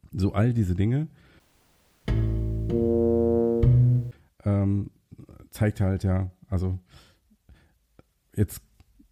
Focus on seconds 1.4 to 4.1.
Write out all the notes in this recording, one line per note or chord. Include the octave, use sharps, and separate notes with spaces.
A1
F2 A#2
B2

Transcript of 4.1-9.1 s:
ähm, zeigt halt ja, also jetzt